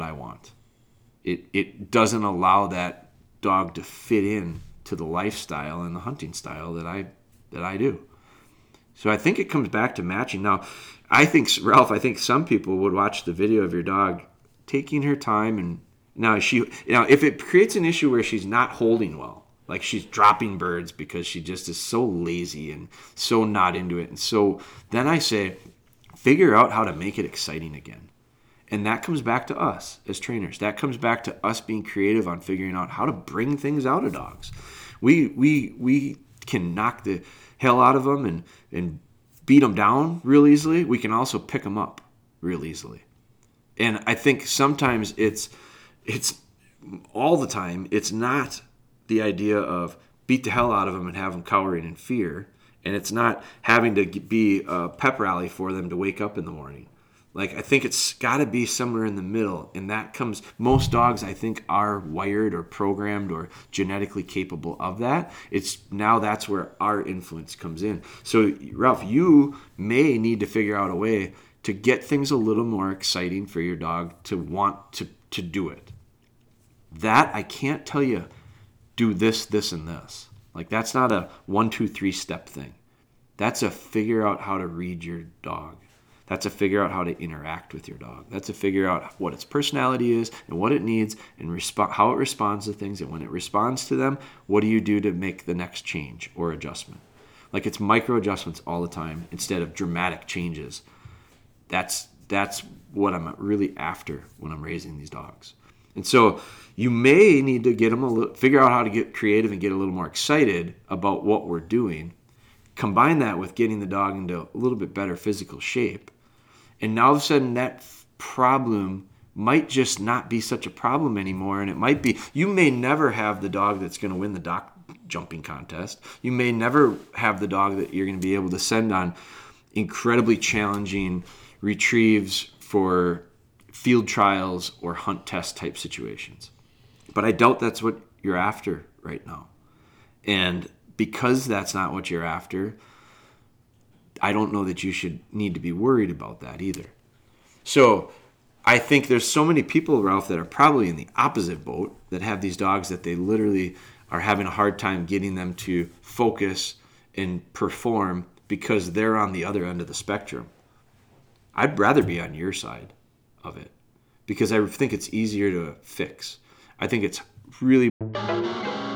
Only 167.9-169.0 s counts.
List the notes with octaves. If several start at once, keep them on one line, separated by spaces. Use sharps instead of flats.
A2
G#3 G4 G#4 D5 A5
F4 B4 E5
A3 A#3 F#4
G#3 C#4 G4 B4 C5 C7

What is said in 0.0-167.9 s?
I want. It, it doesn't allow that dog to fit in to the lifestyle and the hunting style that I that I do. So I think it comes back to matching. Now, I think Ralph, I think some people would watch the video of your dog taking her time and now she now if it creates an issue where she's not holding well, like she's dropping birds because she just is so lazy and so not into it. And so then I say figure out how to make it exciting again. And that comes back to us as trainers. That comes back to us being creative on figuring out how to bring things out of dogs. We we we can knock the hell out of them and and beat them down real easily. We can also pick them up real easily. And I think sometimes it's it's all the time. It's not the idea of beat the hell out of them and have them cowering in fear. And it's not having to be a pep rally for them to wake up in the morning like I think it's got to be somewhere in the middle, and that comes. Most dogs, I think, are wired or programmed or genetically capable of that. It's now that's where our influence comes in. So, Ralph, you may need to figure out a way to get things a little more exciting for your dog to want to to do it. That I can't tell you. Do this, this, and this. Like that's not a one, two, three step thing. That's a figure out how to read your dog that's to figure out how to interact with your dog. That's to figure out what its personality is and what it needs and resp- how it responds to things. And when it responds to them, what do you do to make the next change or adjustment? Like it's micro adjustments all the time instead of dramatic changes. That's that's what I'm really after when I'm raising these dogs. And so you may need to get them a little, figure out how to get creative and get a little more excited about what we're doing. Combine that with getting the dog into a little bit better physical shape and now all of a sudden, that problem might just not be such a problem anymore. And it might be, you may never have the dog that's going to win the dock jumping contest. You may never have the dog that you're going to be able to send on incredibly challenging retrieves for field trials or hunt test type situations. But I doubt that's what you're after right now. And because that's not what you're after, I don't know that you should need to be worried about that either. So I think there's so many people, Ralph, that are probably in the opposite boat that have these dogs that they literally are having a hard time getting them to focus and perform because they're on the other end of the spectrum. I'd rather be on your side of it because I think it's easier to fix. I think it's really